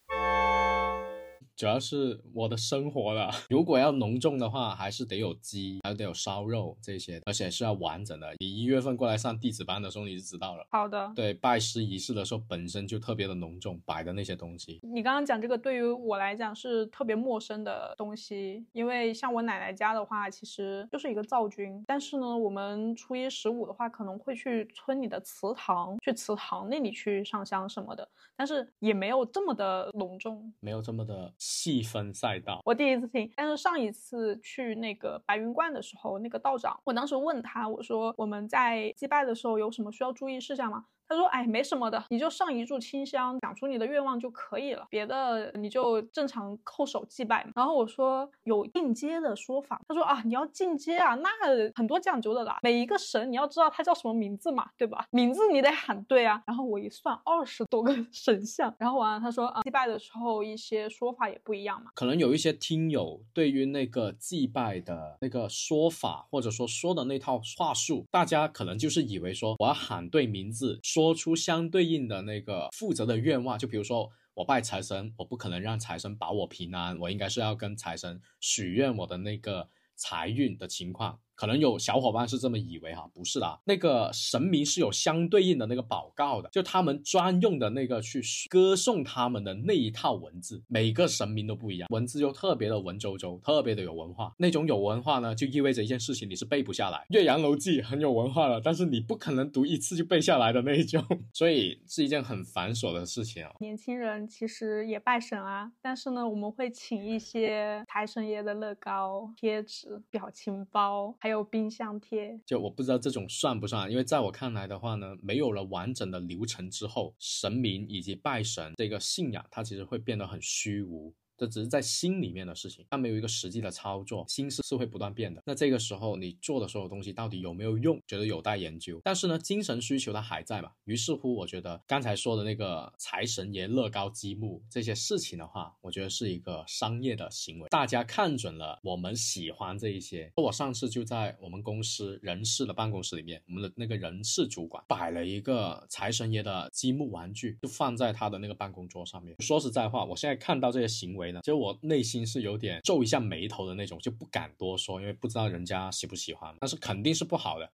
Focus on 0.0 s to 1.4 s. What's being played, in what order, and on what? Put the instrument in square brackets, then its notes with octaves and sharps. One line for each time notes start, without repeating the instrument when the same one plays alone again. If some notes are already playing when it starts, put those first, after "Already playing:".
[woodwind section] C2 A4 C5 A5 C#6